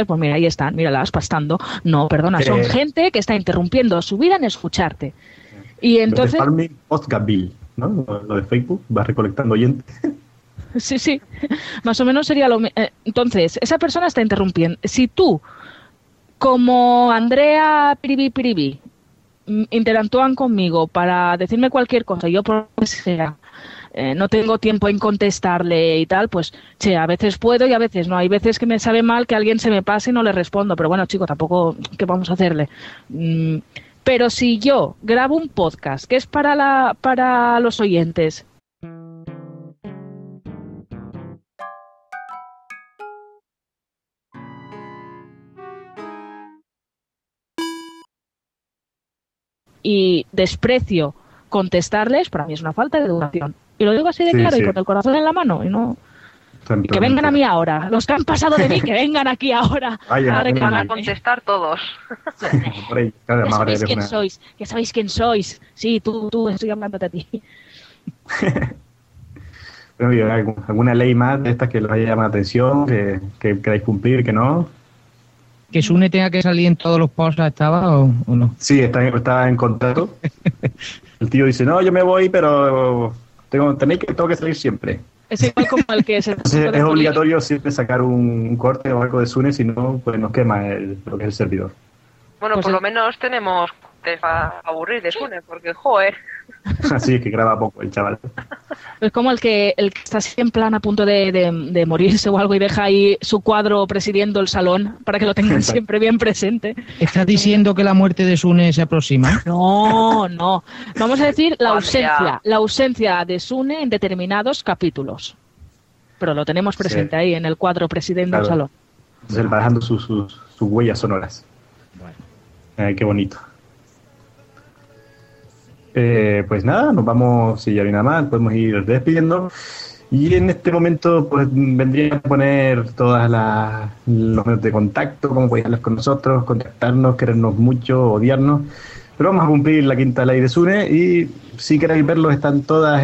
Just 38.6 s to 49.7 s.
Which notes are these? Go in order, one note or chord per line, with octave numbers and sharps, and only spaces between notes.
E3
D3 E3 C4
C#3 F#3 G#3
A#1 G2 D#3 A3
C2 G2 A#2
G2 C3 E3 F3
D5 F5 G5 C6 D6 G#6
F#5 G5 D#6 F#6 G6
F#5 B5 E6
D#6 G#6 C#7 D#7
G#4 G#5 F6
F2 A#2 C#3 D4 G#4 B5
G#3 F4
F#4 G4
G#3 D#4 E4 G#5 D#6
E4 B5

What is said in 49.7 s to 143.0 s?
y desprecio contestarles, para mí es una falta de educación. Y lo digo así de Sí, claro sí. y con el corazón en la mano. Y no, que vengan a mí ahora. Los que han pasado de mí, que vengan aquí ahora. Vaya, a Van a contestar todos. Ya sabéis quién una- sois, ya sabéis quién sois. Sí, tú, tú, estoy hablándote a ti. Bueno, ¿y algún- ¿Alguna ley más de estas que les haya llamado la atención, que, que queráis cumplir, que no? ¿Que Sune tenga que salir en todos los posts estaba o, o no? Sí, está, está en contrato. El tío dice, no, yo me voy, pero tengo, tenéis que, tengo que salir siempre. Es igual como el que se... Entonces, es obligatorio siempre sacar un, un corte o algo de Sune, si no, pues nos quema el, lo que es el servidor. Bueno, Pues por el- lo menos tenemos para aburrir de Sune, porque, joder, Así es que graba poco el chaval. Es como el que, el que está así en plan a punto de, de- de morirse o algo y deja ahí su cuadro presidiendo el salón para que lo tengan Exacto. siempre bien presente. ¿Estás diciendo que la muerte de Sune se aproxima? No, no. Vamos a decir la ausencia, la ausencia de Sune en determinados capítulos. Pero lo tenemos presente ahí en el cuadro presidiendo el salón. Entonces, él va dejando sus, sus, sus huellas sonoras. Ay, qué bonito. Eh, pues nada, nos vamos, si ya viene nada más, podemos ir despidiendo. Y en este momento, pues vendría a poner todas las los medios de contacto, cómo podéis hablar con nosotros, contactarnos, querernos mucho, odiarnos. Pero vamos a cumplir la quinta ley de Sune y si queréis verlos están todas